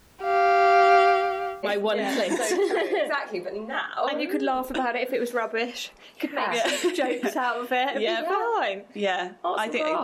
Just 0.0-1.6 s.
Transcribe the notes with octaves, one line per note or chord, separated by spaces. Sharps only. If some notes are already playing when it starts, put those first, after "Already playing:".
G4 F5